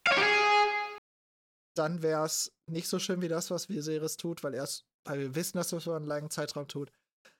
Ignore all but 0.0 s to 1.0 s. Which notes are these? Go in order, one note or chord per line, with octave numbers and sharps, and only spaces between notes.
F5
C#5
G4
G#4